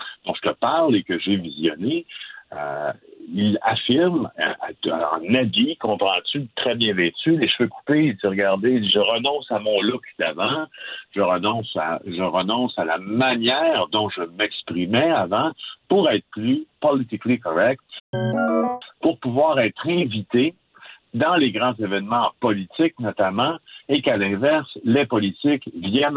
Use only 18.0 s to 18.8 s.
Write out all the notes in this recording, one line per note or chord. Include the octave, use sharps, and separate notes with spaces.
B2 F#3 A3 G6
A#3 C#4 C#5 E5 F#5 F6
E4 A#4 D6
B3